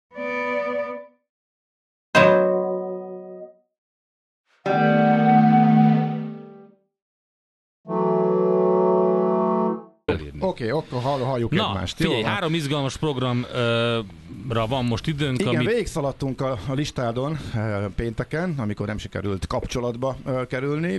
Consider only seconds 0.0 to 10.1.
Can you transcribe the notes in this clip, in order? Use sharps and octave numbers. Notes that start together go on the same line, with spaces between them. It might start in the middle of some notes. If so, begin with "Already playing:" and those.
B3 D5
F#3 B3 C5 D#5
D#3 G3 A3 B3 F#5
E3 F#3 A3